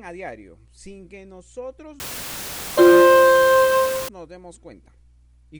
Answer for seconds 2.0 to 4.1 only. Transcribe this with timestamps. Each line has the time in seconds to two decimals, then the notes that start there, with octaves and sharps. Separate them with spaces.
2.77 F4 C5 D5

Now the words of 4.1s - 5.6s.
nos demos cuenta. ¿Y